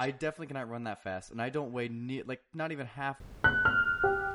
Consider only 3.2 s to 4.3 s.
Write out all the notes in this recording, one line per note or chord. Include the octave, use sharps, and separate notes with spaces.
F#6
F6
G4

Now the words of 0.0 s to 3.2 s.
I definitely cannot run that fast, and I don't weigh ne- like not even half